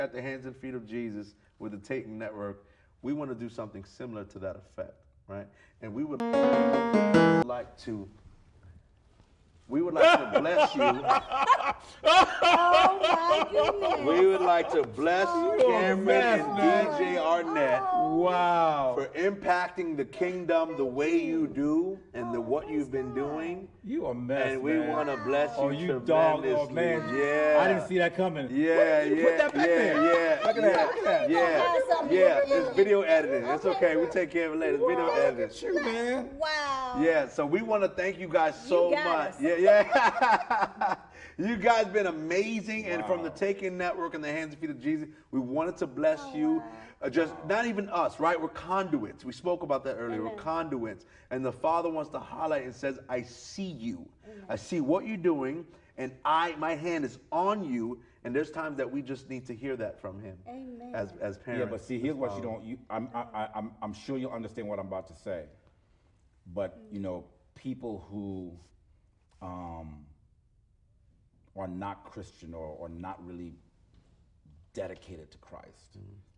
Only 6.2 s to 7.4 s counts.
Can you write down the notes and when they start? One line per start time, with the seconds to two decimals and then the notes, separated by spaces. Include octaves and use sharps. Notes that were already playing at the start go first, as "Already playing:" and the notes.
Already playing: A#3
6.33 C#4
6.43 B3
6.53 A#3
6.73 A#3
6.93 G#3
7.14 E3